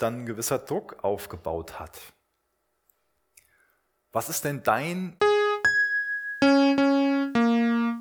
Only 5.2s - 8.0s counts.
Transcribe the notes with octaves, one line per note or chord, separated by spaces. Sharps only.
G#4
G#6
C#4
C#4
A#3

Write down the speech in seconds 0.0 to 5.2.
dann ein gewisser Druck aufgebaut hat. Was ist denn dein